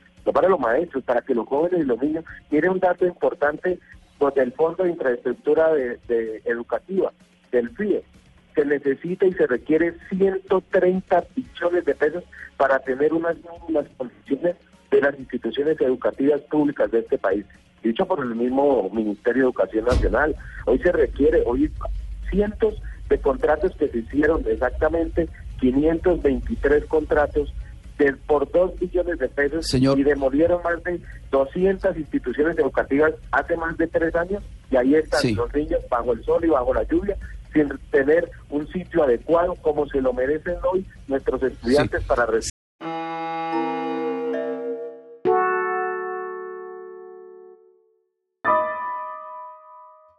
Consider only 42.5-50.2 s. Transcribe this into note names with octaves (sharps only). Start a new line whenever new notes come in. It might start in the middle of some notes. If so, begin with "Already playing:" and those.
E3 E4
C4 E4 A#4 A#5
D5 E5
F#4 A4
D#5 B5 D6 D#6 A6